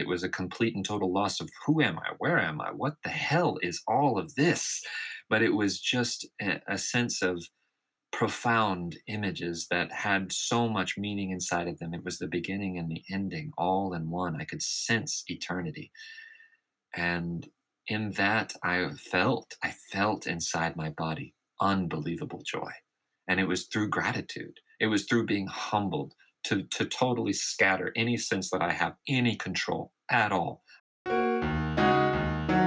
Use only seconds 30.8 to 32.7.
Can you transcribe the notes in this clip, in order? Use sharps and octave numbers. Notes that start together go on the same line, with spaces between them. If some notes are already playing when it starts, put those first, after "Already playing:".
A#3 F#4
D#2
C#3 G#3 D#4 F#4
D#2
D#3 F#3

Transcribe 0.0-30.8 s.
It was a complete and total loss of who am I? Where am I? What the hell is all of this? But it was just a, sense of profound images that had so much meaning inside of them. It was the beginning and the ending all in one. I could sense eternity And in that, I felt, I felt inside my body unbelievable joy. And it was through gratitude. It was through being humbled to, to totally scatter any sense that I have any control at all.